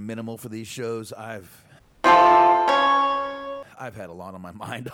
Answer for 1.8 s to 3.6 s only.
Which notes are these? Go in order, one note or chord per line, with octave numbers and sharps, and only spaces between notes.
C3 F4 G4 A4
C#4 C#5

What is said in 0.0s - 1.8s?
of minimal for these shows. I've